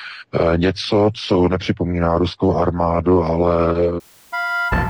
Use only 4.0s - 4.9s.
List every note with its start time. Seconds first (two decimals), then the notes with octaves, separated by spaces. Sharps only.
4.33 F5 B5
4.72 E1 A#1 E2 A5